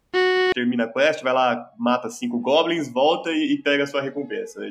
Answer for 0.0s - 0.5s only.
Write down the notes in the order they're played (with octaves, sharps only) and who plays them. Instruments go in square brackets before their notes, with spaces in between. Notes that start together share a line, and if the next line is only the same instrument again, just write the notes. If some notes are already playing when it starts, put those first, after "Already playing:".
[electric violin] F#4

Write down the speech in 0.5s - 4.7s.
termina a quest, vai lá, mata cinco goblins, volta e, e pega a sua recompensa.